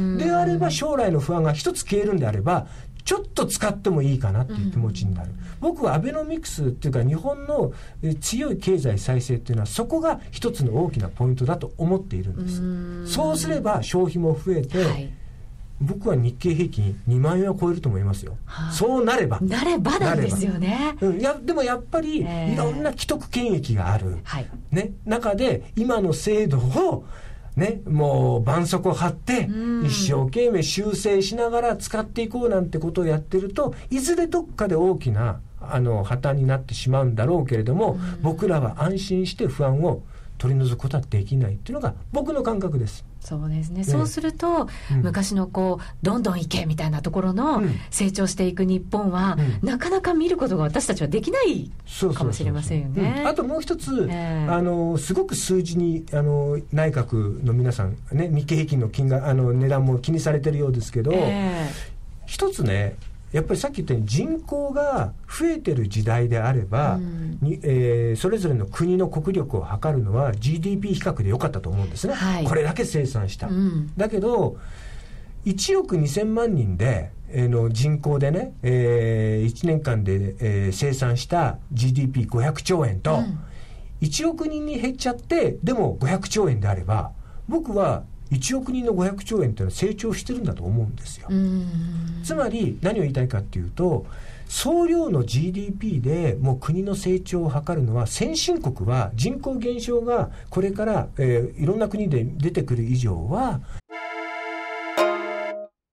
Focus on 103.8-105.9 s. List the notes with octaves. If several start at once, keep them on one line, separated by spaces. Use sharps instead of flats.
E4 A4 F5
G#3 F4 D#5